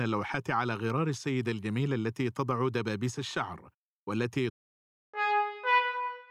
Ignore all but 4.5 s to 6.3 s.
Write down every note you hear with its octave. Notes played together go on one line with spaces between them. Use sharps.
G#4
B4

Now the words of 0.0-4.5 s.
اللوحات على غرار السيدة الجميلة التي تضع دبابيس الشعر والتي